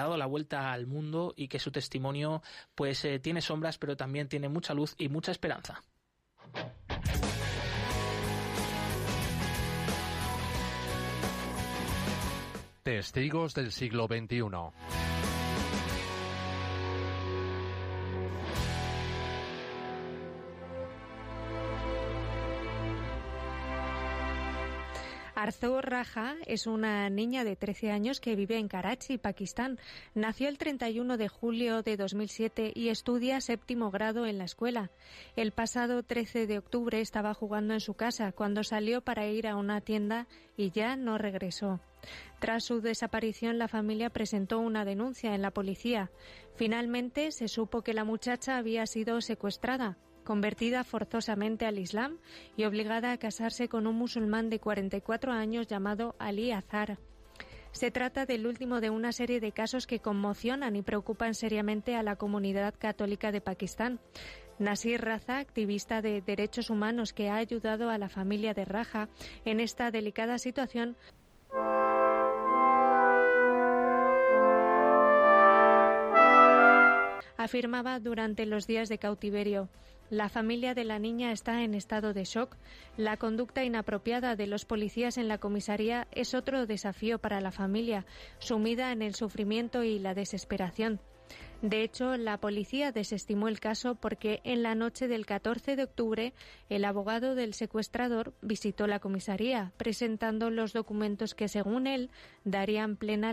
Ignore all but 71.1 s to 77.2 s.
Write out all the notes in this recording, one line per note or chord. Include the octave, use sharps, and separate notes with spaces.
A3 E4 G4 C5
B3 E4 G4 C5
B4
B3 F4
C5
A3 C4 F4
D5
A3 E4 G4
B3 D4 G4 E5
F5